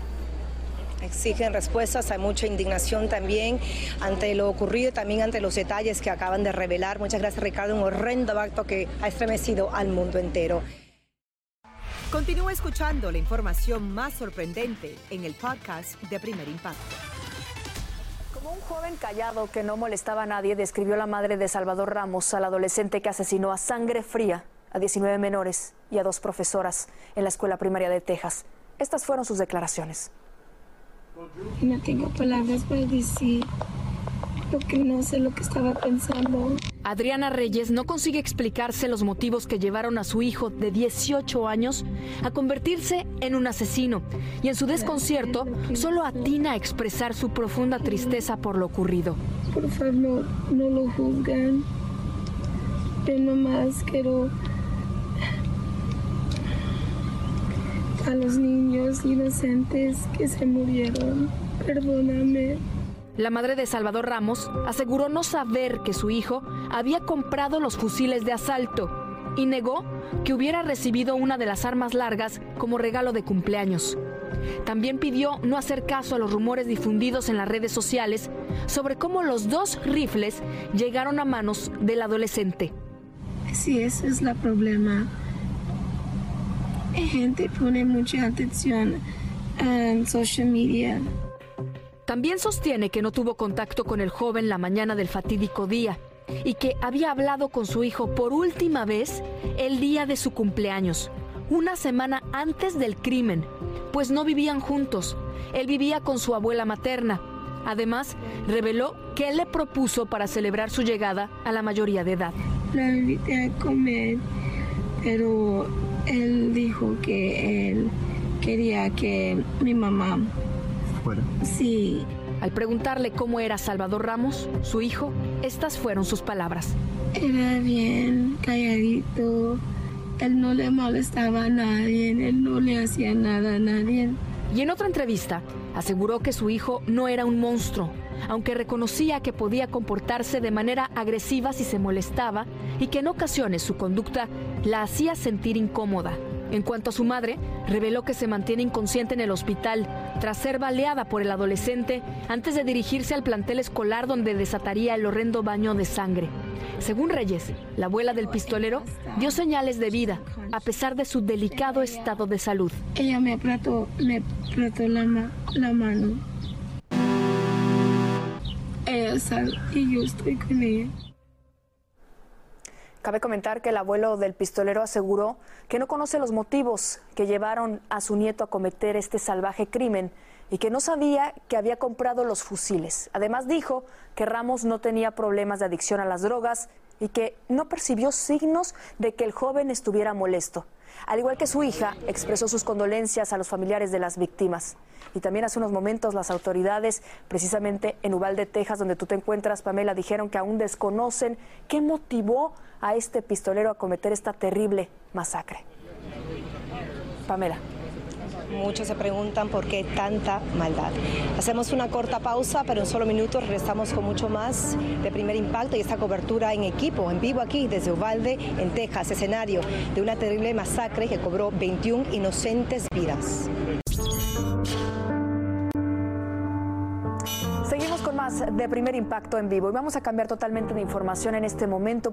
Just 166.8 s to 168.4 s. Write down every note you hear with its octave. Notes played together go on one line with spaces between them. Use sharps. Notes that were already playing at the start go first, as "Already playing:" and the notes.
B2 E3 G3